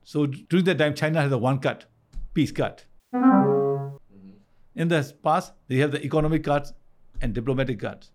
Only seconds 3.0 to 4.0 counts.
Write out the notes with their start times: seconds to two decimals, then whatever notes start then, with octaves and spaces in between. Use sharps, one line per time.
3.14 B3
3.22 C4
3.31 G3
3.40 C#3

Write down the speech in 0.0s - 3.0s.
So during that time, China has a one cut, peace cut.